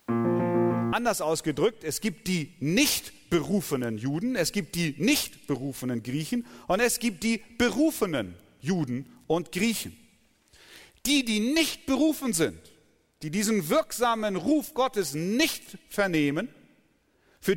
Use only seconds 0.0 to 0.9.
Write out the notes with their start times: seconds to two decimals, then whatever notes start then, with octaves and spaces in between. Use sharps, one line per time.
0.08 A#2
0.25 F3
0.39 F3
0.54 A#2
0.70 A#2